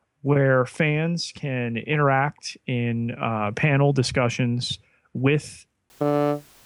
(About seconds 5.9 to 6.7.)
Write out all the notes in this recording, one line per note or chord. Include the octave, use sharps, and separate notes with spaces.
D3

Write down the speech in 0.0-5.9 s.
where fans can interact in uh, panel discussions with